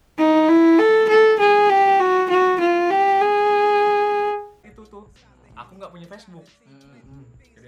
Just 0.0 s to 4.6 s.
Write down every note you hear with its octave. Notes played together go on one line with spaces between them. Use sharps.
D#4
E4
A4
A4
G#4
G4
F#4
F#4
F4
G4
G#4